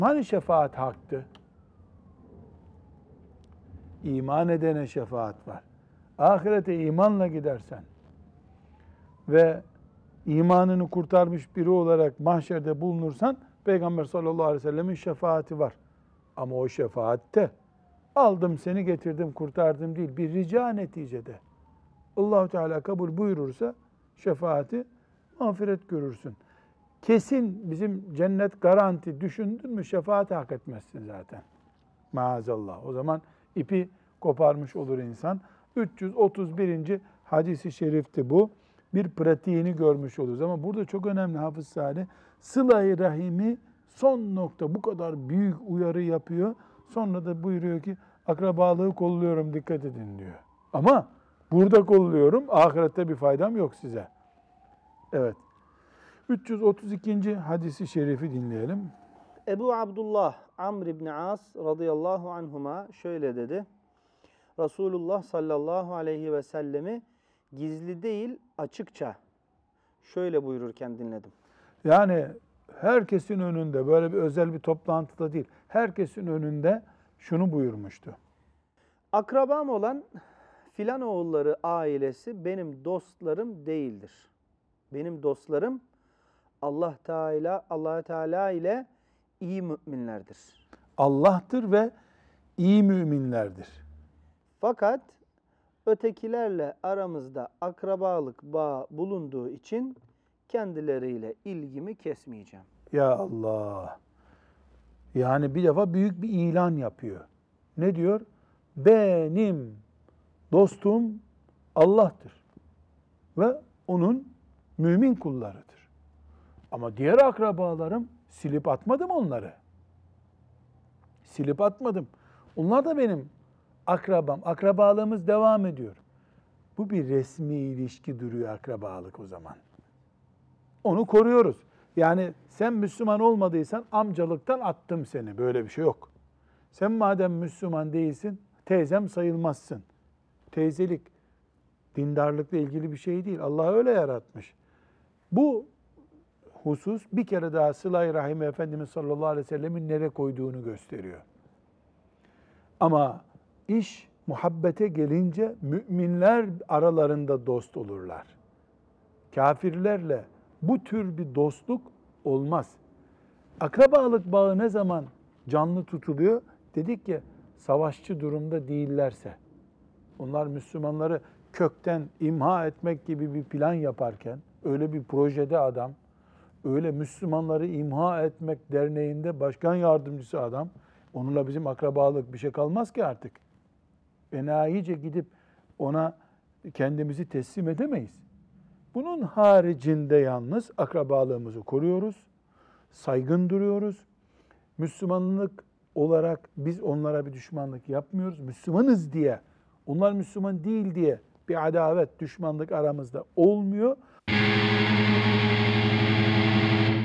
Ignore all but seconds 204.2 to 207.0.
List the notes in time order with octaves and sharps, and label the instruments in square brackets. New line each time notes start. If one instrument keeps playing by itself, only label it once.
[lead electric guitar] A2 G#3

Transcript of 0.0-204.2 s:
Hani şefaat haktı? İman edene şefaat var. Ahirete imanla gidersen ve imanını kurtarmış biri olarak mahşerde bulunursan Peygamber sallallahu aleyhi ve sellemin şefaati var. Ama o şefaatte aldım seni getirdim kurtardım değil bir rica neticede. Allahu Teala kabul buyurursa şefaati mağfiret görürsün. Kesin bizim cennet garanti düşündün mü şefaat hak etmezsin zaten. Maazallah. O zaman ipi koparmış olur insan. 331. hadisi şerifti bu. Bir pratiğini görmüş oluruz. Ama burada çok önemli Hafız Salih. Sıla-i Rahim'i son nokta bu kadar büyük uyarı yapıyor. Sonra da buyuruyor ki akrabalığı kolluyorum dikkat edin diyor. Ama burada kolluyorum ahirette bir faydam yok size. Evet. 332. hadisi şerifi dinleyelim. Ebu Abdullah Amr ibn As radıyallahu anhuma şöyle dedi. Resulullah sallallahu aleyhi ve sellemi gizli değil açıkça şöyle buyururken dinledim. Yani herkesin önünde böyle bir özel bir toplantıda değil. Herkesin önünde şunu buyurmuştu. Akrabam olan filan oğulları ailesi benim dostlarım değildir. Benim dostlarım Allah Teala Allah Teala ile iyi müminlerdir. Allah'tır ve iyi müminlerdir. Fakat ötekilerle aramızda akrabalık bağı bulunduğu için kendileriyle ilgimi kesmeyeceğim. Ya Allah. Yani bir defa büyük bir ilan yapıyor. Ne diyor? Benim dostum Allah'tır. Ve onun mümin kullarıdır. Ama diğer akrabalarım silip atmadım onları. Silip atmadım. Onlar da benim akrabam. Akrabalığımız devam ediyor. Bu bir resmi ilişki duruyor akrabalık o zaman. Onu koruyoruz. Yani sen Müslüman olmadıysan amcalıktan attım seni. Böyle bir şey yok. Sen madem Müslüman değilsin, teyzem sayılmazsın. Teyzelik dindarlıkla ilgili bir şey değil. Allah öyle yaratmış. Bu husus bir kere daha Sıla-i Rahim Efendimiz sallallahu aleyhi ve sellemin nereye koyduğunu gösteriyor. Ama iş muhabbete gelince müminler aralarında dost olurlar. Kafirlerle bu tür bir dostluk olmaz. Akrabalık bağı ne zaman canlı tutuluyor? Dedik ki savaşçı durumda değillerse, onlar Müslümanları kökten imha etmek gibi bir plan yaparken, öyle bir projede adam, öyle Müslümanları imha etmek derneğinde başkan yardımcısı adam, onunla bizim akrabalık bir şey kalmaz ki artık. Enayice gidip ona kendimizi teslim edemeyiz. Bunun haricinde yalnız akrabalığımızı koruyoruz, saygın duruyoruz. Müslümanlık olarak biz onlara bir düşmanlık yapmıyoruz. Müslümanız diye, onlar Müslüman değil diye bir adavet, düşmanlık aramızda olmuyor.